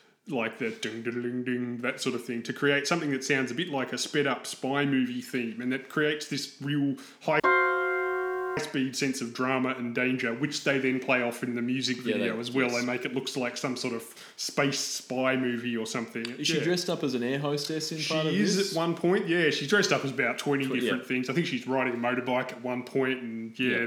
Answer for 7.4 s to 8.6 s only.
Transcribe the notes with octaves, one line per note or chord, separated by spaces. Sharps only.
F#4 C5 F5